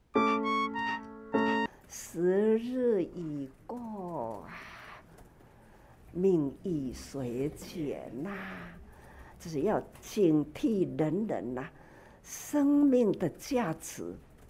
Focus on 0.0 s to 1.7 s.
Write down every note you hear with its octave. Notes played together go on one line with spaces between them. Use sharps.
A3 C#4 D6
C#6
A#5
A3 C#4 A#5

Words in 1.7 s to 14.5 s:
时日已过，命亦随减呐，就是要警惕人人呐、啊，生命的价值，